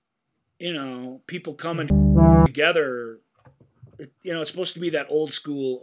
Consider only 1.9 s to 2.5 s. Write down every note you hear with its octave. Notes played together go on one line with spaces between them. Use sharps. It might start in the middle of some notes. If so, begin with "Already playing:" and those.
Already playing: D2 D3 G3
E3